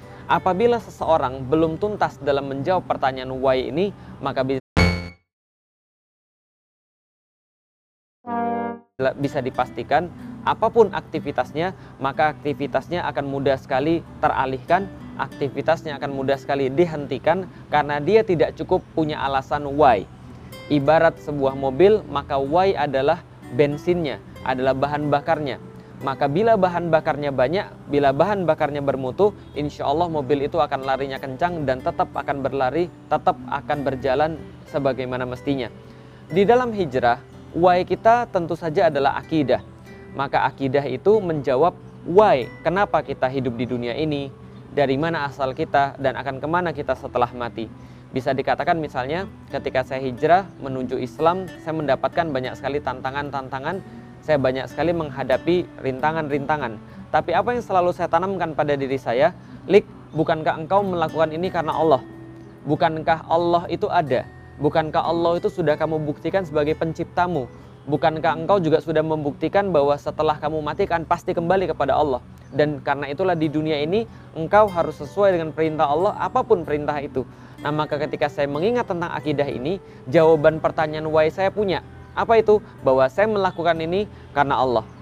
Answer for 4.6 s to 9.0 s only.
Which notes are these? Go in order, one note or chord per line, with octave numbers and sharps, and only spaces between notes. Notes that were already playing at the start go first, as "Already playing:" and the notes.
G#1 F2 C#7
G2 A#3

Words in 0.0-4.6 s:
Apabila seseorang belum tuntas dalam menjawab pertanyaan why ini, maka